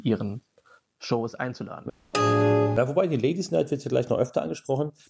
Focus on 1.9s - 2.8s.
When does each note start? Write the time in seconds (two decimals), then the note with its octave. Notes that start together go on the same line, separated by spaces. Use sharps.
2.15 A2 F3 F#3 D4 G#4